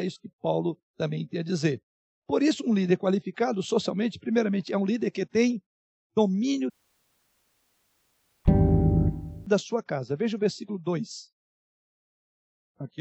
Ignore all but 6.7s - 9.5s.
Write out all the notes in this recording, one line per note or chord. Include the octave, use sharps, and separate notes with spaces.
G#1 E2 G2 G3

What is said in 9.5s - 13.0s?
da sua casa. Veja o versículo 2. Aqui